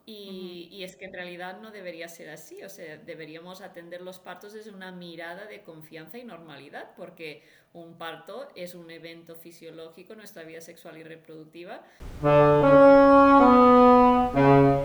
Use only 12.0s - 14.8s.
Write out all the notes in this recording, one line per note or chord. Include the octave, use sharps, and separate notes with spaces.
D3
C#4
B3
C#3